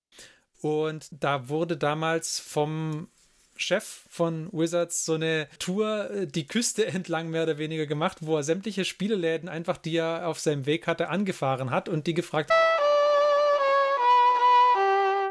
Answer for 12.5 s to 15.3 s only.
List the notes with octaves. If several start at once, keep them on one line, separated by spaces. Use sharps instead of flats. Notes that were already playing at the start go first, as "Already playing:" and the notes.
Already playing: E5
D5
C#5
B4
B4
G4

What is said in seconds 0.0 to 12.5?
Und da wurde damals vom Chef von Wizards so eine Tour äh, die Küste entlang mehr oder weniger gemacht, wo er sämtliche Spieleläden einfach, die er auf seinem Weg hatte, angefahren hat und die gefragt